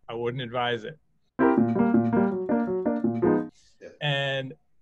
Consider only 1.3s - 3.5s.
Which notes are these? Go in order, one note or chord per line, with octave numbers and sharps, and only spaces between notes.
C4 E4 G4 A#4
A#2
G3 A#3
A#2
G3 A#3
F#3
A#3 D4
F#3
A#3 D4
A#2
F3 G#3 B3 D#4